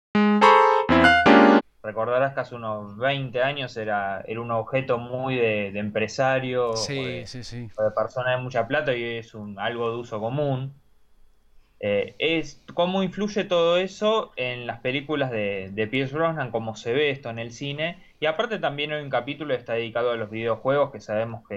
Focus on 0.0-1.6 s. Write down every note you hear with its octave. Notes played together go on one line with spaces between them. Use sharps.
G#3
G#4 A4 C5 A#5 B5 C#6
E2 C4 E4
F5 F#6
G#3 A#3 C#4 D4 F4 G4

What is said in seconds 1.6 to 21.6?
recordarás que hace unos 20 años era, era un objeto muy de, empresario, sí, de, sí, sí. de persona de mucha plata y es un, algo de uso común. Eh, es cómo influye todo eso en las películas de, de Pierce Brosnan, cómo se ve esto en el cine. Y aparte también hay un capítulo que está dedicado a los videojuegos, que sabemos que